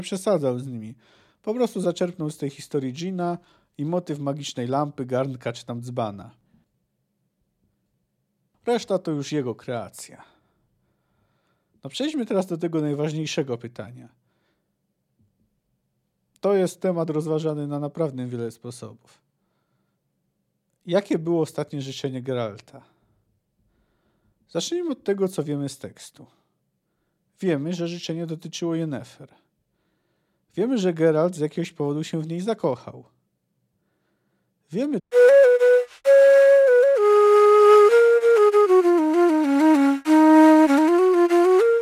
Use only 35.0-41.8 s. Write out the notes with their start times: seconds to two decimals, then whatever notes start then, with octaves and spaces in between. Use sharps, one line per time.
35.13 B4
35.29 C#5
35.44 B4
35.60 B4
36.06 C#5
36.68 B4
36.83 C#5
36.98 G#4
37.90 A#4
38.21 A#4
38.37 G#4
38.52 G#4
38.68 F#4
38.83 F4
38.98 D#4
39.14 F4
39.29 D#4
39.44 C#4
39.60 D#4
39.75 C#4
40.06 D#4
40.68 C#4
40.78 D#4
40.88 F4
40.99 F#4
41.14 F4
41.29 F4
41.45 F#4
41.60 A#4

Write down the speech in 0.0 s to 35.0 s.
przesadzał z nimi. Po prostu zaczerpnął z tej historii Gina i motyw magicznej lampy, garnka czy tam dzbana. Reszta to już jego kreacja. No przejdźmy teraz do tego najważniejszego pytania. To jest temat rozważany na naprawdę wiele sposobów. Jakie było ostatnie życzenie Geralta? Zacznijmy od tego, co wiemy z tekstu. Wiemy, że życzenie dotyczyło Yennefer. Wiemy, że Geralt z jakiegoś powodu się w niej zakochał. Wiemy